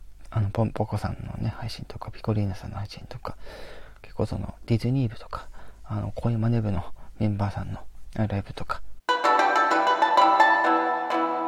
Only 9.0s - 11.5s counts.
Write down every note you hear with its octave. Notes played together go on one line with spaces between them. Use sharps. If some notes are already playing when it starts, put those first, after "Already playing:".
B4
B2 A3 D4 A4
G4
A4
G3 E4 B4
B4
A5
G3 E4 B5
A5
E3 B3 E4
E3 B3 E4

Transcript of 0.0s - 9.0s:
あの、ポンポコさんのね、配信とか、ピコリーナさんの配信とか、結構その、ディズニー部とか、あの、こういうマネ部のメンバーさんのライブとか、